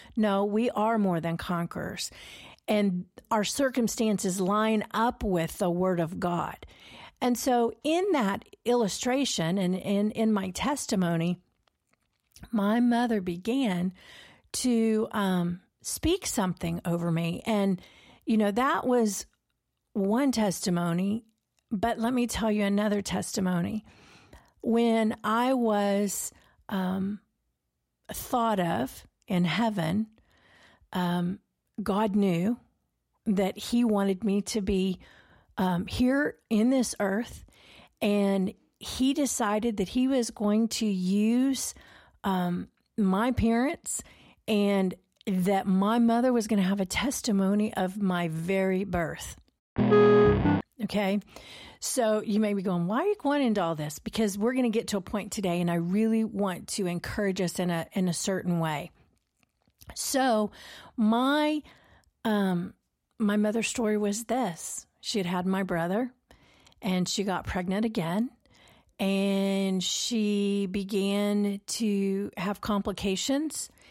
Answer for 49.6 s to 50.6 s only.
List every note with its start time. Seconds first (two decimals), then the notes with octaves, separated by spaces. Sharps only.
49.78 B2 G#3
49.91 G#4
50.25 C2 G2
50.44 G2 E3 D4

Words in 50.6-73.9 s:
Okay. So you may be going, why are you going into all this? Because we're going to get to a point today and I really want to encourage us in a, in a certain way. So my, um, my mother's story was this. She had had my brother and she got pregnant again. And she began to have complications